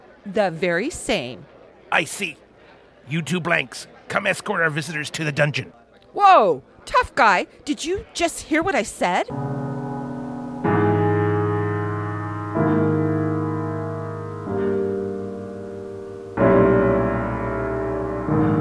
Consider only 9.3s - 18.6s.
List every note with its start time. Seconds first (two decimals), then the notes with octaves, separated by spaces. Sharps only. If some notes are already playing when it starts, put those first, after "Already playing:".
Already playing: E1 E2 C#3 G#3 B3
10.64 G#2 E3 G#3
12.55 G#2 D#3 A#3 E4
14.46 G2 G3 A#3
16.37 B1 A#2 G3 C#4 E4
18.28 A#1 G#2 D#3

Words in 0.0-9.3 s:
The very same. I see. You two blanks, come escort our visitors to the dungeon. Whoa! Tough guy, did you just hear what I said?